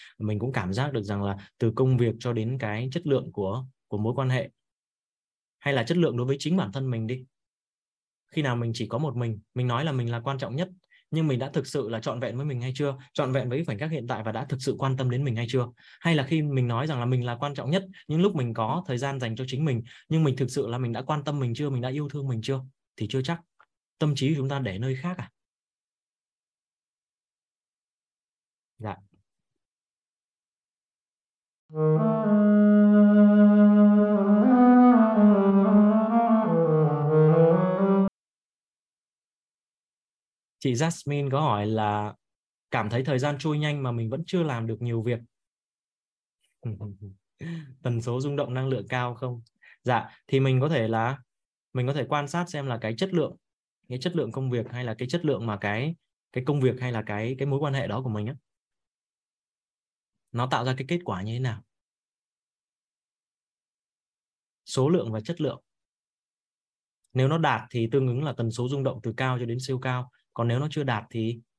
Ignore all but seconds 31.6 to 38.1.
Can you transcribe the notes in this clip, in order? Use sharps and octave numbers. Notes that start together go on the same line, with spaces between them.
D#3
A3
G#3
G#3
G3
G#3
C4
B3
B3
A3
G#3
G3
G3
A3
G#3
A3
A#3
A3
E3
D#3
D3
D#3
E3
F#3
G3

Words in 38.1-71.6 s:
Chị Jasmine có hỏi là cảm thấy thời gian trôi nhanh mà mình vẫn chưa làm được nhiều việc. Tần số rung động năng lượng cao không? Dạ thì mình có thể là, mình có thể quan sát xem là cái chất lượng, cái chất lượng công việc hay là cái chất lượng mà cái cái công việc hay là cái cái mối quan hệ đó của mình á. Nó tạo ra cái kết quả như thế nào? Số lượng và chất lượng. Nếu nó đạt thì tương ứng là tần số rung động từ cao cho đến siêu cao còn nếu nó chưa đạt thì